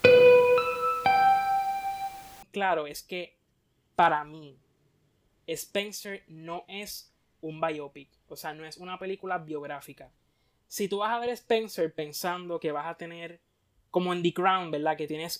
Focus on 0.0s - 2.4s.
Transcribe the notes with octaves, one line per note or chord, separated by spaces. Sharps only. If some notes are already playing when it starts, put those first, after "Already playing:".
B4
E6
G5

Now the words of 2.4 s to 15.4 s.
claro es que para mí, Spencer no es un biopic, o sea, no es una película biográfica. Si tú vas a ver Spencer pensando que vas a tener, como en The Crown, ¿verdad? Que tienes